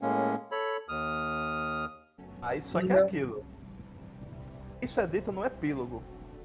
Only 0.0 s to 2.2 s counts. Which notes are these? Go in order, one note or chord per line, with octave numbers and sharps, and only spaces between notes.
A2 G#3 A#3 C#4
A4 C#5 B5
D#2 D#6 F6